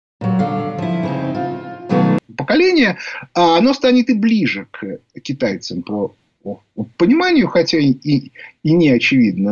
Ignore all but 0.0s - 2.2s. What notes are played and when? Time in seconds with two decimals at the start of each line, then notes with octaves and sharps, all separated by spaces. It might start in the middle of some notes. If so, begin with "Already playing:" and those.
0.21 A#2 F#3
0.39 D3 F5
0.78 F3 E4
1.03 C#3 C4 D#4
1.35 F4
1.89 B2 D#3 F#3 A3 B3 F4